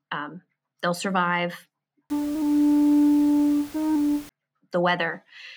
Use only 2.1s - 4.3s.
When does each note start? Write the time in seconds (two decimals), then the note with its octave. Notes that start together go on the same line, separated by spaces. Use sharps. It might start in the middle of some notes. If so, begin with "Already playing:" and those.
Already playing: D4
2.35 D#4
2.42 D4
3.74 D#4
3.96 D4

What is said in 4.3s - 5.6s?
the weather